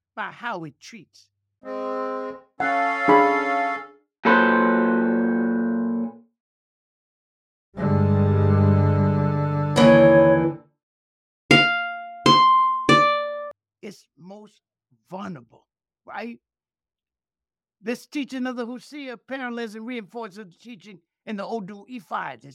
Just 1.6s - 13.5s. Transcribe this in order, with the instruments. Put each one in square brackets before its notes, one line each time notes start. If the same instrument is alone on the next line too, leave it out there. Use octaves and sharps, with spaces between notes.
[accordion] G#3 C4
[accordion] C#4 A4 F5 [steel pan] F#5
[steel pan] D4 G#4 B5
[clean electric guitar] A#2 F#3 A4 B4 C5
[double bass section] G2 G3 G#3 [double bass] D3
[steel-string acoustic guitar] D#2 E3 [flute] C#5
[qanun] F5
C6
D5